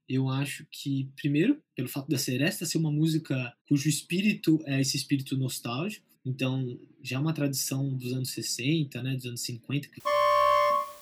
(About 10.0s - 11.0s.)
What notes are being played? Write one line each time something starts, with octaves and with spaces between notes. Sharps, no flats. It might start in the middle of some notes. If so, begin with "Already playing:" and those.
D5 C6 C#6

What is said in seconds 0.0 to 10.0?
Eu acho que, primeiro, pelo fato da Seresta ser uma música cujo espírito é esse espírito nostálgico, então, já é uma tradição dos anos 60, né, dos anos 50, que